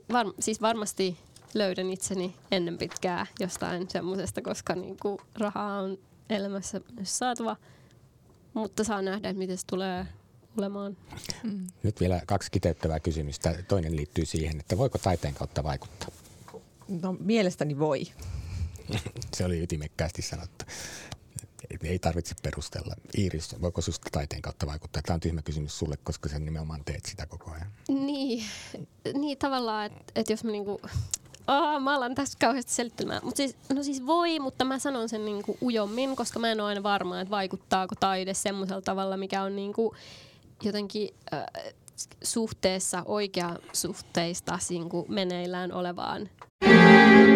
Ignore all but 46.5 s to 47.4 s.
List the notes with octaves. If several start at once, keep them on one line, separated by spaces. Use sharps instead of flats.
F3 A3 A#3 C#4 G4 G#4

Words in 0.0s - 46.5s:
var, siis varmasti löydän itseni ennen pitkää jostain semmoisesta, koska niin kuin rahaa on elämässä myös saatava, mutta saa nähdä, että miten se tulee olemaan. Mm. Nyt vielä kaksi kiteyttävää kysymystä. Toinen liittyy siihen, että voiko taiteen kautta vaikuttaa? No mielestäni voi. se oli ytimekkäästi sanottu. Ei tarvitse perustella. Iiris, voiko sinusta taiteen kautta vaikuttaa? Tämä on tyhmä kysymys sulle, koska sen nimenomaan teet sitä koko ajan. Niin, niin tavallaan, että, että jos mä niinku Oh, mä alan tässä kauheasti selittämään. Mut siis, no siis voi, mutta mä sanon sen niinku ujommin, koska mä en ole aina varma, että vaikuttaako taide semmoisella tavalla, mikä on niinku jotenkin äh, suhteessa oikea suhteista niinku meneillään olevaan